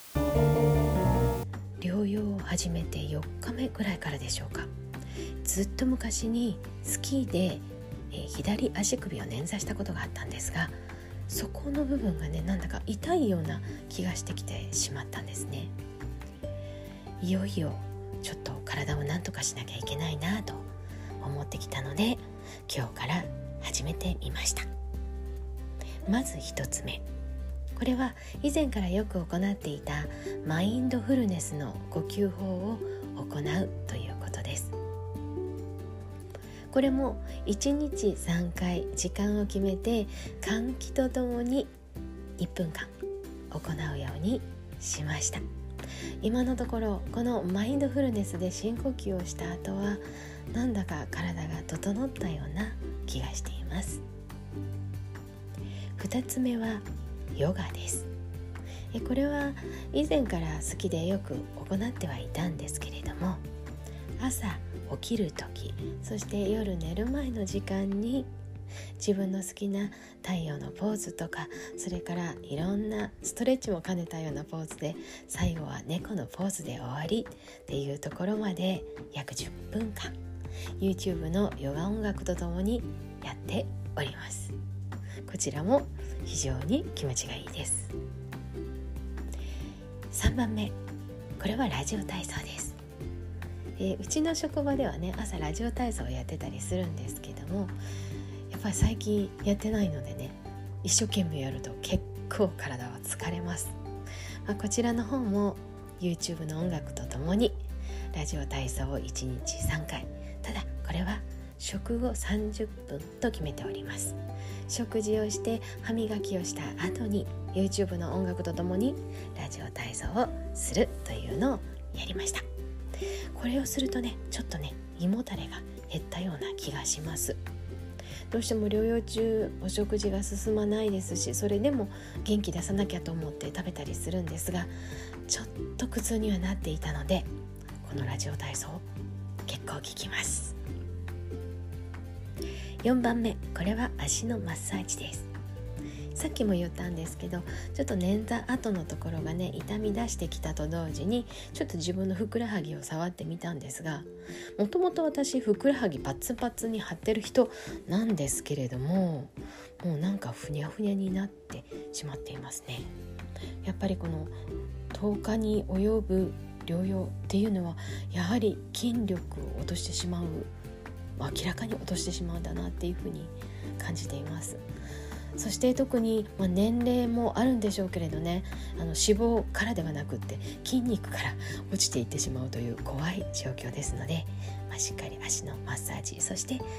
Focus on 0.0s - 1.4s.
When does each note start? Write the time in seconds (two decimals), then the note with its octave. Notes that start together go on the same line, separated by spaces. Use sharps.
0.15 C#2 C#3 D4
0.35 D2 D3 A#3
0.55 D2 D3 A#3
0.74 D2 D3 D4
0.95 F#3
1.04 B1 B2
1.14 A#3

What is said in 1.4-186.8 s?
療養を始めて4日目くらいからでしょうか。ずっと昔にスキーで、えー、左足首を捻挫したことがあったんですがそこの部分がねなんだか痛いような気がしてきてしまったんですね。いよいよちょっと体を何とかしなきゃいけないなと思ってきたので今日から始めてみました。まず1つ目。これは以前からよく行っていたマインドフルネスの呼吸法を行うということです。これも 1日3回時間を決めて 換気とともに 1分間 行うようにしました。今のところこのマインドフルネスで深呼吸をした後はなんだか体が整ったような気がしています。2つ目は ヨガです。これは以前から好きでよく行ってはいたんですけれども朝起きる時そして夜寝る前の時間に自分の好きな太陽のポーズとかそれからいろんなストレッチも兼ねたようなポーズで 最後は猫のポーズで終わりっていうところまで約10分間 YouTube のヨガ音楽とともに やっております。こちらも非常に気持ちがいいです。3番目 これはラジオ体操です、えー、うちの職場ではね朝ラジオ体操をやってたりするんですけどもやっぱり最近やってないのでね一生懸命やると結構体は疲れます、まあ、こちらの方も YouTube の音楽とともに ラジオ体操を1日3回。ただこれは 食後30分と決めております。食事をして歯磨きをした後に YouTube の音楽とともに ラジオ体操をするというのをやりました。これをするとねちょっとね胃もたれが減ったような気がします。どうしても療養中お食事が進まないですしそれでも元気出さなきゃと思って食べたりするんですがちょっと苦痛にはなっていたのでこのラジオ体操結構効きます。4番目これは足のマッサージです。さっきも言ったんですけどちょっと捻挫後のところがね痛み出してきたと同時にちょっと自分のふくらはぎを触ってみたんですがもともと私ふくらはぎパツパツに張ってる人なんですけれどももうなんかふにゃふにゃになってしまっていますね。やっぱりこの 10日に及ぶ 療養っていうのはやはり筋力を落としてしまう明らかに落としてしまうんだなっていうふうに感じています。そして特に、まあ、年齢もあるんでしょうけれどねあの脂肪からではなくって筋肉から落ちていってしまうという怖い状況ですので、まあ、しっかり足のマッサージそして